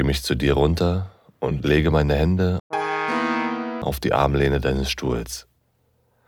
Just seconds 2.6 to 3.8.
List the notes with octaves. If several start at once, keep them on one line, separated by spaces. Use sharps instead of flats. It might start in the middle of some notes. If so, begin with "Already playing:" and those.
D#3 G#4 G5 G#5
A#3 B3 E4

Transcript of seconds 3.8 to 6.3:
auf die Armlehne deines Stuhls.